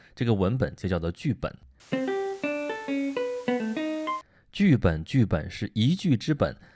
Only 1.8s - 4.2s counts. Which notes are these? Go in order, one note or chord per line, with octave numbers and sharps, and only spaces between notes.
C4
G4
D4
A4
C#4
B4
B3
A3
D#4
C6